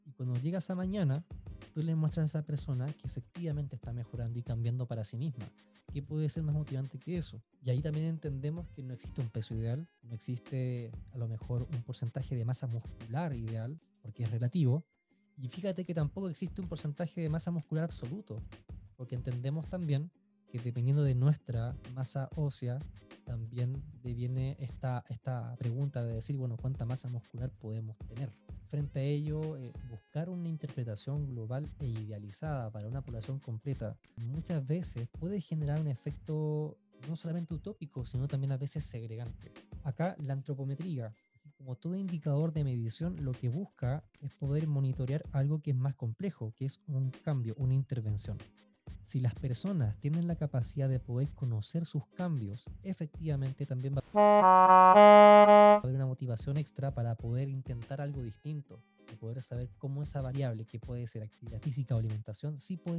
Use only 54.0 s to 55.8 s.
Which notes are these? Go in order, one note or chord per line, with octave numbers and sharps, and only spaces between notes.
G#3
F#3
F#3
G#3
G#3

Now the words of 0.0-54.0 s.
Y cuando llegas a mañana, tú le muestras a esa persona que efectivamente está mejorando y cambiando para sí misma. ¿Qué puede ser más motivante que eso? Y ahí también entendemos que no existe un peso ideal, no existe a lo mejor un porcentaje de masa muscular ideal, porque es relativo. Y fíjate que tampoco existe un porcentaje de masa muscular absoluto, porque entendemos también que dependiendo de nuestra masa ósea, también deviene esta, esta pregunta de decir, bueno, ¿cuánta masa muscular podemos tener? Frente a ello, eh, buscar una interpretación global e idealizada para una población completa muchas veces puede generar un efecto no solamente utópico, sino también a veces segregante. Acá la antropometría, así como todo indicador de medición, lo que busca es poder monitorear algo que es más complejo, que es un cambio, una intervención. Si las personas tienen la capacidad de poder conocer sus cambios, efectivamente también va a